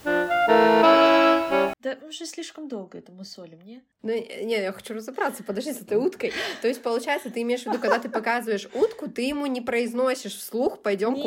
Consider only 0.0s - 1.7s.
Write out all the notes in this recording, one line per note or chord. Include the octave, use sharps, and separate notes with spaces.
F3 D4
F5
E3 A3 A#4
C#4 E4 E6
G3 C#4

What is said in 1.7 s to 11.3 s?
Да мы же слишком долго это мусолим, не? Ну, не, я хочу разобраться, подожди с этой уткой. То есть, получается, ты имеешь в виду, когда ты показываешь утку, ты ему не произносишь вслух «пойдем Нет.